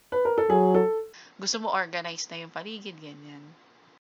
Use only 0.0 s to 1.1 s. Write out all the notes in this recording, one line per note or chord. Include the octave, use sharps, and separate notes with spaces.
B4
A#4
A4
F#3 G#4
A4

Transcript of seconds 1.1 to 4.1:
gusto mo organize na yung paligid, ganyan.